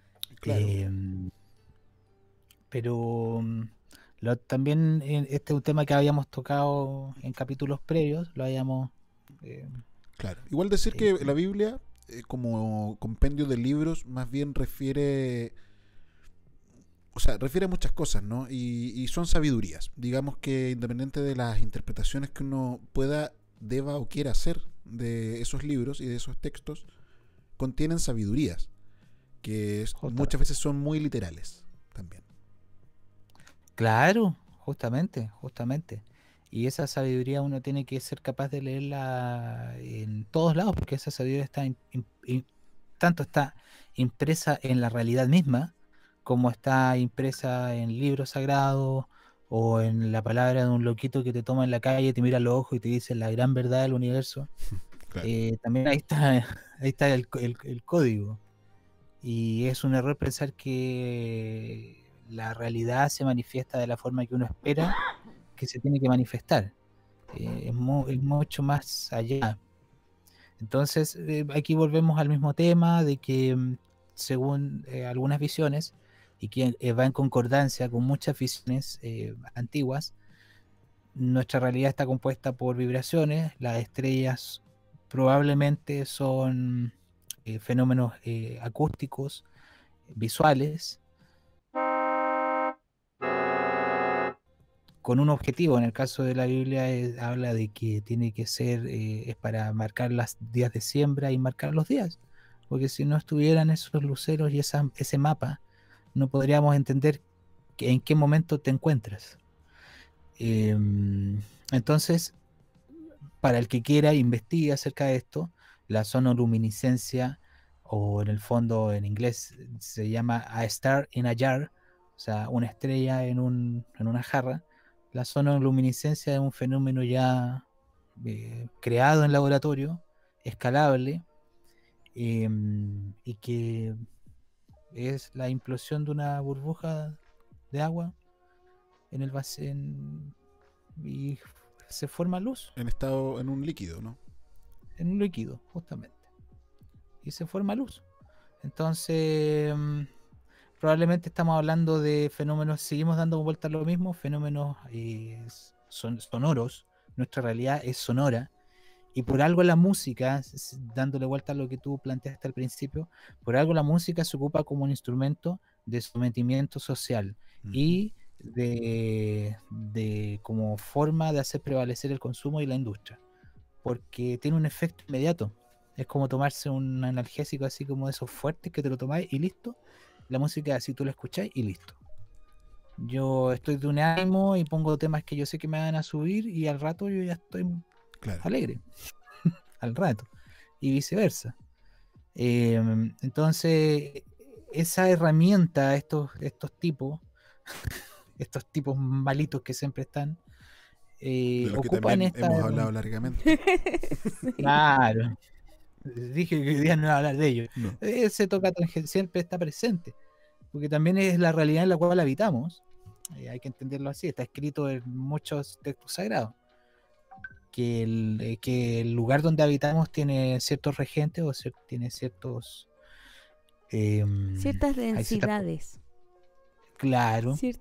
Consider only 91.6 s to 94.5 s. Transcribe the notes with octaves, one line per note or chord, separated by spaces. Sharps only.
C4 D#4
F#2 C3 B3 F#4 G#4 E6